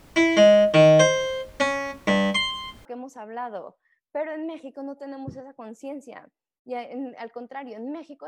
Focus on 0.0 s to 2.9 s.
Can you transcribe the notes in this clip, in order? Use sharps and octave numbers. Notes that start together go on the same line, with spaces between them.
E4
G#3
D#3
C5
C#4
G2
C6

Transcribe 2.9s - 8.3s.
que hemos hablado. Pero en México no tenemos esa conciencia. Y al contrario, en México